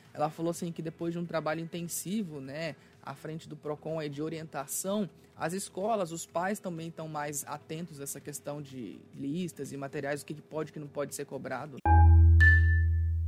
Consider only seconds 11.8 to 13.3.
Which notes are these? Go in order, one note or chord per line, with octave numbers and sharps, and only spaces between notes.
E2
A6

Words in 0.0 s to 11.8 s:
Ela falou assim que depois de um trabalho intensivo, né, à frente do Procon aí de orientação, as escolas, os pais também estão mais atentos a essa questão de listas e materiais, o que pode e o que não pode ser cobrado.